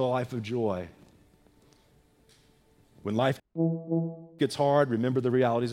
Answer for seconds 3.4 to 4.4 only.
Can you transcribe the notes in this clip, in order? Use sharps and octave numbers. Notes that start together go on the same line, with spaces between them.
E3
E3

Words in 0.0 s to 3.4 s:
a life of joy. When life